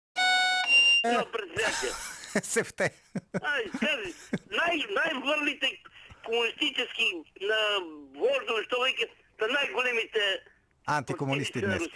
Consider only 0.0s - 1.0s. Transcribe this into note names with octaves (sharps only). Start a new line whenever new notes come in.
F#5
F7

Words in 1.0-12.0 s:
на предприятие. Севте. Ай, кажи, най, най-върлите комунистически на вождове, що вика, са най-големите Антикомунисти днес.